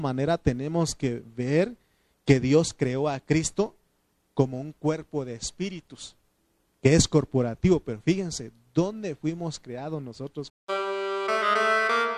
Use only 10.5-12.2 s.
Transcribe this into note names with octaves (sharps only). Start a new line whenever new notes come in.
G3
A3
G#3
A3
A#3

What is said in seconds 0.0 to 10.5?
manera tenemos que ver que Dios creó a Cristo como un cuerpo de espíritus, que es corporativo. Pero fíjense, ¿dónde fuimos creados nosotros